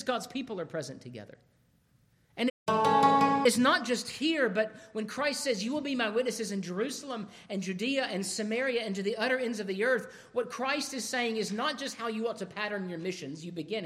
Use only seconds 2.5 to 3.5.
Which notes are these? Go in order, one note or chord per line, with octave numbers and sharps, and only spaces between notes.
A3
C#4
C#4
C#4